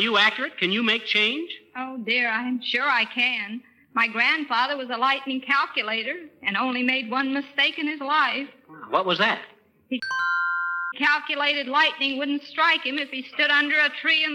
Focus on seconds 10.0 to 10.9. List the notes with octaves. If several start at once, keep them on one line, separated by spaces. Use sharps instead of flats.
G6
C6
F6